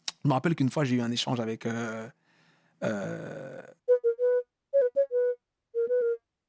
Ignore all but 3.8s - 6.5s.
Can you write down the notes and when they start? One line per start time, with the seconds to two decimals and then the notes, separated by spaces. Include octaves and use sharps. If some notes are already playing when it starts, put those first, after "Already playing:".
3.88 B4
4.04 A#4
4.19 B4
4.74 C#5
4.82 B4
4.96 C#5
5.12 B4
5.75 A#4
5.88 B4
6.02 A#4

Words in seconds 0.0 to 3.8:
Je me rappelle qu'une fois, j'ai eu un échange avec euh, euh,